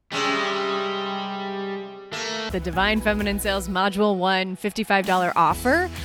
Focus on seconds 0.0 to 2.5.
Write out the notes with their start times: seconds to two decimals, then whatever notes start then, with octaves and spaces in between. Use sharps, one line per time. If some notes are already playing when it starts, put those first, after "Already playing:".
0.12 C3 G3 G#3 C#4
2.13 A3 A#3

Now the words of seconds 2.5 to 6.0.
the Divine Feminine Sales Module 1 $55 offer,